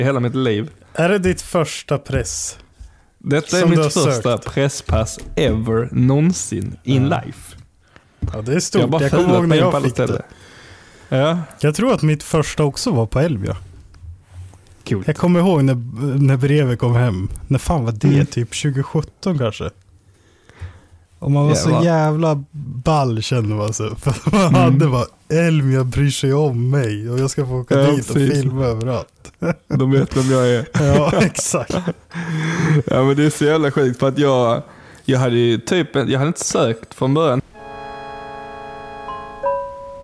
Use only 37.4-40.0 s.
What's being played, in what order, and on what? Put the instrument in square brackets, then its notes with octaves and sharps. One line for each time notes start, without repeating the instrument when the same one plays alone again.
[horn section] C#3 A3 G#5
[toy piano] C6
C#5 B5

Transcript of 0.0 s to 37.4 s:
i hela mitt liv. Är det ditt första press? Detta är mitt första sökt. presspass ever någonsin in Ja. life. Ja det är stort. Jag Jag, kommer ihåg när jag fick det. Ja, Jag tror att mitt första också var på Elvia. coolt. Jag kommer ihåg när, när brevet kom hem. När fan var det? Mm. Typ 2017 kanske? Och man var Jävlar. så jävla ball kände man sig. För man Mm. hade bara Elmia bryr sig om mig. Och jag ska få åka Ja, dit och precis. filma överallt. De vet vem jag är. Ja exakt. Ja men det är så jävla sjukt för att jag, jag hade ju typ, jag hade inte sökt från början